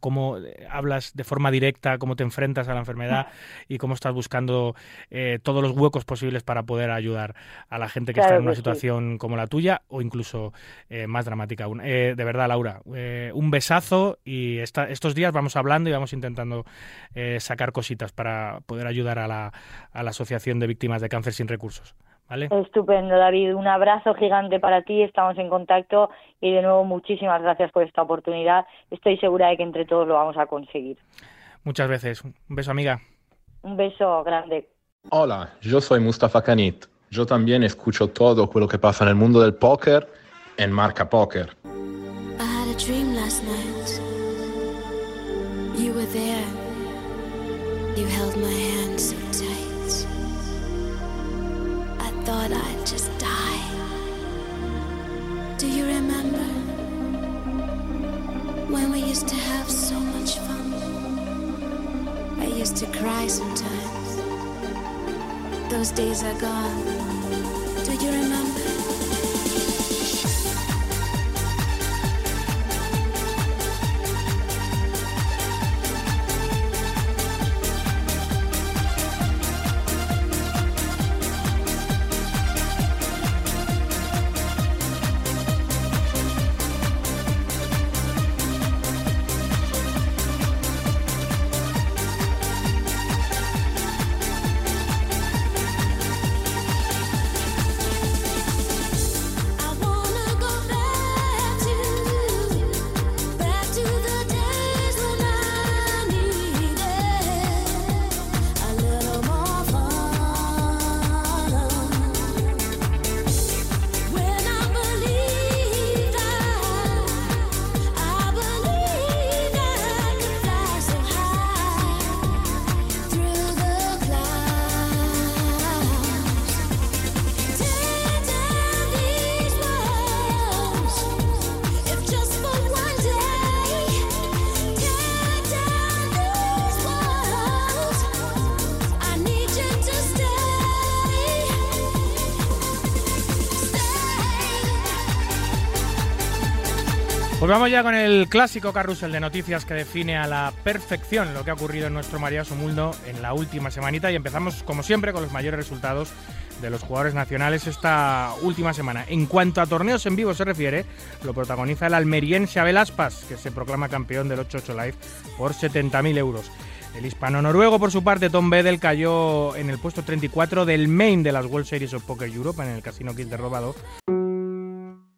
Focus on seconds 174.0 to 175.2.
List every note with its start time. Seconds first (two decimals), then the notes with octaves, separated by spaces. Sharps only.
174.08 F#3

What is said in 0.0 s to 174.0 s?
cómo eh, hablas de forma directa, cómo te enfrentas a la enfermedad y cómo estás buscando eh, todos los huecos posibles para poder ayudar a la gente que Claro está en una sí. situación como la tuya o incluso más dramática aún. De verdad, Laura, un besazo y esta- estos días vamos hablando y vamos intentando sacar cositas para poder ayudar a la, a la Asociación de Víctimas de Cáncer sin Recursos. ¿Vale? Estupendo, David. Un abrazo gigante para ti. Estamos en contacto y de nuevo muchísimas gracias por esta oportunidad. Estoy segura de que entre todos lo vamos a conseguir. Muchas veces. Un beso, amiga. Un beso grande. Hola, yo soy Mustafa Kanit. Yo también escucho todo lo que pasa en el mundo del póker en Marca Póker. I had a dream last night. You were there. You held my hand so tight. Thought I'd just die. Do you remember when we used to have so much fun? I used to cry sometimes. Those days are gone. Do you remember? Vamos ya con el clásico carrusel de noticias que define a la perfección lo que ha ocurrido en nuestro maravilloso mundo en la última semanita y empezamos como siempre con los mayores resultados de los jugadores nacionales esta última semana. En cuanto a torneos en vivo se refiere, lo protagoniza el almeriense Abel Aspas, que se proclama campeón del 8-8 Live por 70.000 euros. El hispano-noruego, por su parte, Tom Bedel, cayó en el puesto 34 del main de las World Series of Poker Europe en el Casino Kids de Robado,